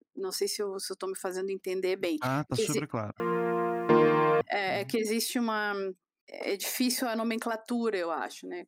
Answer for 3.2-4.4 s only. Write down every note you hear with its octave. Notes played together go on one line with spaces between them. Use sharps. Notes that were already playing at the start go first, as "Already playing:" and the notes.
Already playing: F3 A#3 F4 A#4
D#3 A#3 F4